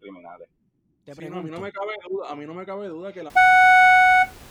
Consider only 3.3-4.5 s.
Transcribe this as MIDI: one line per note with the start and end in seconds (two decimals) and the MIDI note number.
3.36 4.22 78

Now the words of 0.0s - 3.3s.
criminales. A mí no me cabe duda, a mí no me cabe duda que la